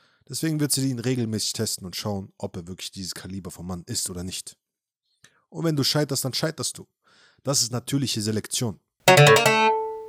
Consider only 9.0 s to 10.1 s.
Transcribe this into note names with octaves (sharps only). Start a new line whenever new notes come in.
F#3
D3
A2
A#3
A3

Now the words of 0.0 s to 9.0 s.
Deswegen wird sie ihn regelmäßig testen und schauen, ob er wirklich dieses Kaliber vom Mann ist oder nicht. Und wenn du scheiterst, dann scheiterst du. Das ist natürliche Selektion.